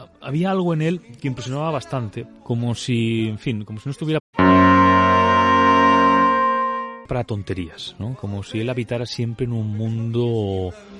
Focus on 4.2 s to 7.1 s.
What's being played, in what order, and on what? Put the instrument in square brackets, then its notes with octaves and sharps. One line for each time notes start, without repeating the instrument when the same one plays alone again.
[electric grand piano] F#2 [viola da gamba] A#3 A#4 [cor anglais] C5